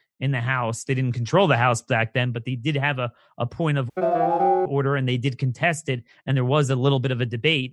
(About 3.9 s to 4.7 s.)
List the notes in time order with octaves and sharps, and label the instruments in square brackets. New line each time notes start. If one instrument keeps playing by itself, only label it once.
[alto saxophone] F#3
[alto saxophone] F3 [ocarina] E5
[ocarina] F5
[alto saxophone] E3
[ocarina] G5
[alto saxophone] F3 [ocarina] G#5
[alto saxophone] F#3 [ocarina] G5